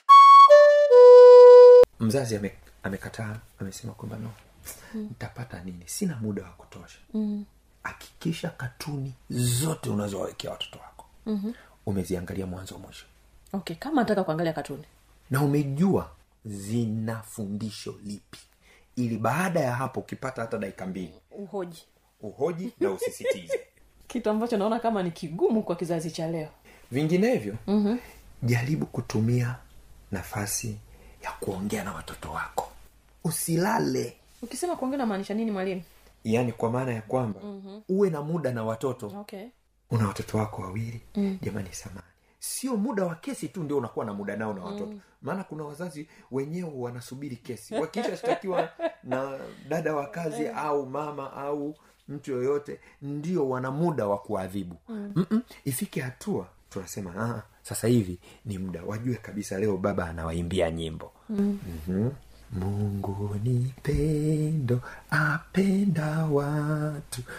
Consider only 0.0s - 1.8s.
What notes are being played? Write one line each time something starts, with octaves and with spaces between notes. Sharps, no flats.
C#6
D5
B4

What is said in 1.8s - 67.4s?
mzazi ame, amekataa amesema kwamba no nitapata nini? Sina muda wa kutosha. Hakikisha katuni zote unazowawekea watoto wako. Mm-hmm. umeziangalia mwanzo mwisho. Okay kama nataka kuangalia katuni na umejua zina fundisho lipi. Ili baada ya hapo ukipata hata dakika mbili. Uhoji. Uhoji na usisitize. Kitu ambacho naona kama ni kigumu kwa kizazi cha leo. Vinginevyo mm-hmm. jaribu kutumia nafasi ya kuongea na watoto wako. Usilale. Ukisema kuongea namaanisha nini mwalimu? Yaani kwa maana ya kwamba mm-hmm. uwe na muda na watoto. Okay. Una watoto wako wawili. Mm. jamani samani sio muda wa kesi tu ndio unakuwa na muda nao na watoto. Maana kuna wazazi wenyewe wanasubiri kesi. Wakishashtakiwa na dada wa kazi au mama au mtu yoyote ndio wana muda wa kuadhibu. Mm. ifike hatua tunasema ah, sasa hivi ni muda. Wajue kabisa leo baba anawaimbia nyimbo. Mm. mm-hmm. mungu ni pendo apenda watu.